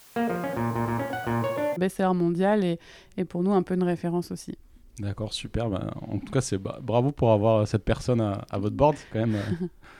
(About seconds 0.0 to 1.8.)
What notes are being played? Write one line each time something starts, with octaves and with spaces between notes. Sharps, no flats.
A#3
F3
C#4
A#2
A#2
A#2
C#4
F#5
A#2
C#5
D4